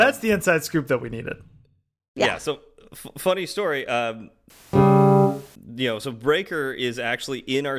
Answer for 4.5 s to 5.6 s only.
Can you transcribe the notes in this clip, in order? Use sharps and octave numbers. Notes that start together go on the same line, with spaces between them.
C#3 G3